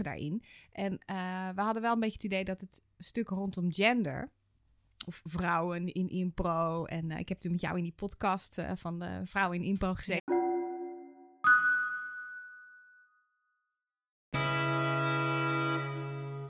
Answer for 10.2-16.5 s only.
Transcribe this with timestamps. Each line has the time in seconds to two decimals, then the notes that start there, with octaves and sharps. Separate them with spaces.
10.28 C#4 F4 D5 F#5
11.44 D#6 F#6
14.34 C#3 C#4 E4 B4 D#5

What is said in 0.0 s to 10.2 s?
daarin. En eh, we hadden wel een beetje het idee dat het stuk rondom gender. Of vrouwen in impro. En eh, ik heb toen met jou in die podcast eh, van de vrouwen in impro gezeten.